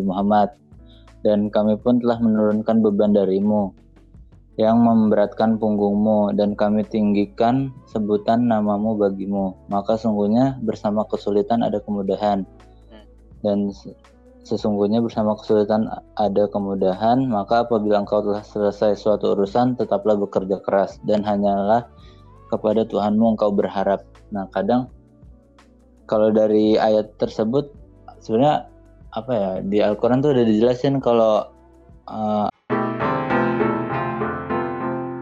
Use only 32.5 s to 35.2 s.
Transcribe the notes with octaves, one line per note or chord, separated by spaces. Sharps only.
B2 A3 E4 G4
E2 D3 G3 C4
D2 C3 F3 B3
E2 B2 A3 E4 A4
D2 C3 F3 C4 F4
F2 D3 A3
C3 G3 B3 F4 A4
C3 F3 C4